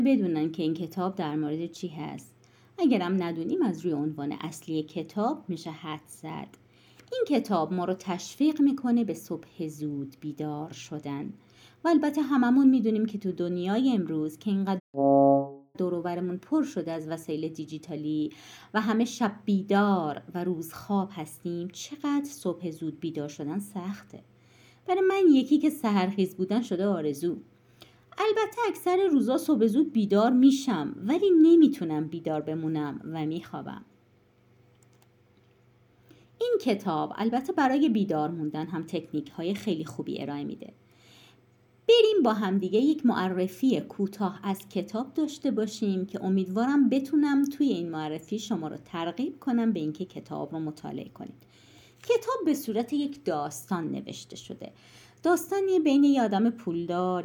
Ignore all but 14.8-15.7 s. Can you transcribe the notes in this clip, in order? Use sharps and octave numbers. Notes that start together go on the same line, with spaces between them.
C#3